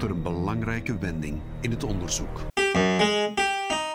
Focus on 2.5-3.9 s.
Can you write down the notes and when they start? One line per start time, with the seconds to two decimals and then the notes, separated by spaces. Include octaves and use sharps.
2.57 G4
2.75 F#2
2.99 G#3
3.38 G4
3.70 D#4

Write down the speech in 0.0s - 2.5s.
er een belangrijke wending in het onderzoek.